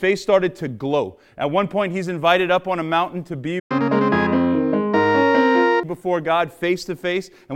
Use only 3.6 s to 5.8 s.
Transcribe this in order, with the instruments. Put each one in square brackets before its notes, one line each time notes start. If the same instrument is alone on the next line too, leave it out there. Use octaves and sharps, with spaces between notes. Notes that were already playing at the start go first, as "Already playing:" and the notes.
[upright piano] C#3 [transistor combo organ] C4
[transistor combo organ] A#3
[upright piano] G#3 [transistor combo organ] A#3
[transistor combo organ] C4
[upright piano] F2 [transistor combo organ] G#4
[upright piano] C4
D#3
G#3
[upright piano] G#2 [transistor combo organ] A#4
[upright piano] C#4
C4
F4